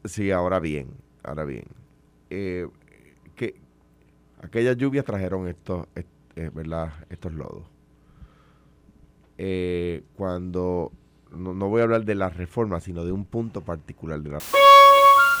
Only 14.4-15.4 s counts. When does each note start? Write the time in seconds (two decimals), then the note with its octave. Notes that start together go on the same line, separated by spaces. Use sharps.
14.53 C#5 C#6
15.18 F6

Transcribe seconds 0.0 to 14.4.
Sí, ahora bien, ahora bien. Eh, aquellas lluvias trajeron estos, est- eh, ¿verdad? estos lodos. Eh, cuando, no, no voy a hablar de la reforma, sino de un punto particular de la